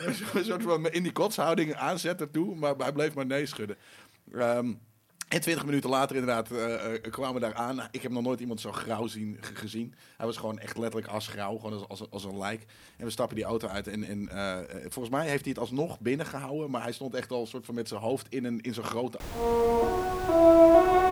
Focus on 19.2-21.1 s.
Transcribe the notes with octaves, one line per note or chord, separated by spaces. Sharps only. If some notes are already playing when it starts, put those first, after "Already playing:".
A#3
F#4
E4
F#4